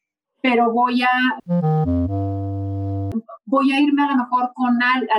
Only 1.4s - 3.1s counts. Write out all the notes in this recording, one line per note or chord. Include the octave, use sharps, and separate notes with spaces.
F3
D#3
F2
G2